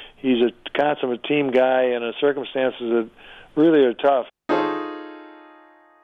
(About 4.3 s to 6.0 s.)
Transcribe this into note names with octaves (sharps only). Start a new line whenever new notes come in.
D#4 F4 G#4 A4 C5 C#5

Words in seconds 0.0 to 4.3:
He's a consummate team guy, and in circumstances that really are tough.